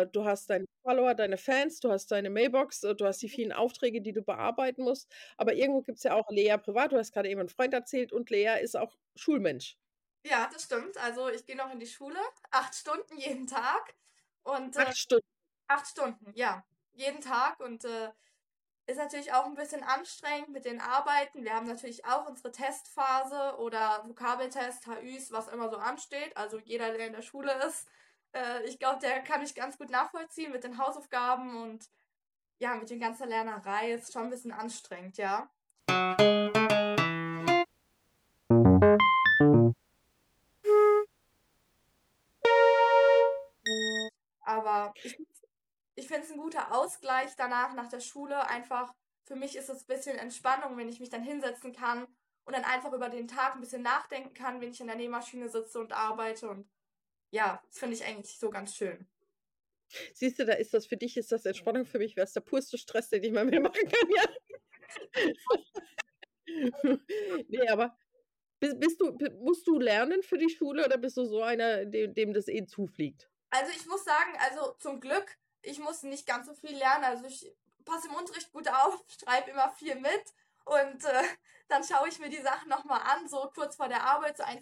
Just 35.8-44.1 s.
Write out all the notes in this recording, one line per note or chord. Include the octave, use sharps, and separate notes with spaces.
F#3
G#3
A3
G#3
E3
F4
A#2
F#2
G#3
C6
A6
D3
A#2
G#4
A#4 C#5
A3 A#6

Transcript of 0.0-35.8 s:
äh, du hast deine Follower, deine Fans, du hast deine Mailbox, äh, du hast die vielen Aufträge, die du bearbeiten musst. Aber irgendwo gibt es ja auch Lea privat. Du hast gerade eben einen Freund erzählt und Lea ist auch Schulmensch. Ja, das stimmt. Also ich gehe noch in die Schule, acht Stunden jeden Tag. Und, äh, acht Stunden. Acht Stunden, ja. Jeden Tag. Und äh, ist natürlich auch ein bisschen anstrengend mit den Arbeiten. Wir haben natürlich auch unsere Testphase oder Vokabeltest, HÜs, was immer so ansteht. Also jeder, der in der Schule ist, äh, ich glaube, der kann mich ganz gut nachvollziehen mit den Hausaufgaben und ja, mit den ganzen Lernerei. Ist schon ein bisschen anstrengend, ja.